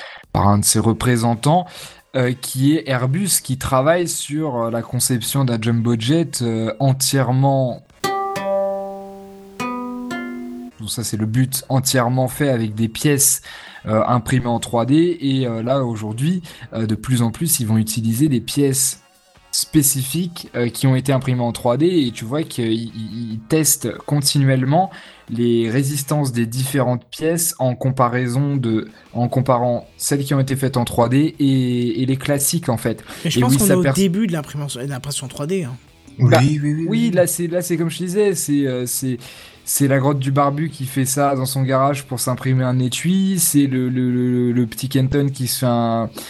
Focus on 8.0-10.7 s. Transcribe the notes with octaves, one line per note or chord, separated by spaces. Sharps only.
G4
G3
B3
F4